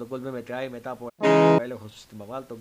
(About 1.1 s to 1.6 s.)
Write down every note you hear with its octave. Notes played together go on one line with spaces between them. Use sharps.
C#3 E3 G#3 D#4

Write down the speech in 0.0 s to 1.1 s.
το γκολ δεν μετράει μετά από